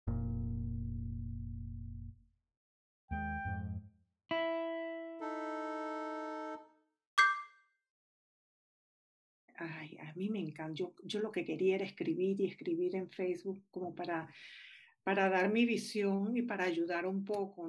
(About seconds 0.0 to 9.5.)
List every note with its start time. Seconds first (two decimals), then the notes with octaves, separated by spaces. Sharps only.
0.07 F1 A#2
3.11 D#2 G#3 G5
3.45 F2 G#2
4.31 E4
5.21 D#4 A4
7.18 D6 G6 C7